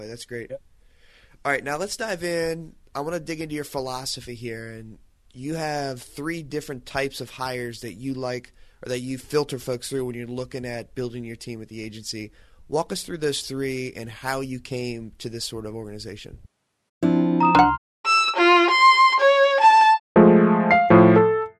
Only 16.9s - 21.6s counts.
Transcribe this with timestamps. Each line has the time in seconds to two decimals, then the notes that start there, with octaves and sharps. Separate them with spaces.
17.03 F3 C4 D4 E4
17.40 A#5 D#6 E7
17.55 C2 D4 F#5 A#5 C6 F6
18.06 E6
18.37 F4
18.70 C6
19.20 C#5
19.60 A5
20.16 F3 G#3 A3
20.71 F5 C7
20.90 A2 F3
21.16 A4